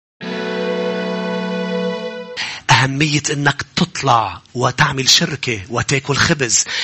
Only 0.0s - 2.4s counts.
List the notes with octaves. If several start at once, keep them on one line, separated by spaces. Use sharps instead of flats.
F#3 A3 B3 B4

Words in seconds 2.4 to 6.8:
أهمية أنك تطلع وتعمل شركة وتاكل خبز.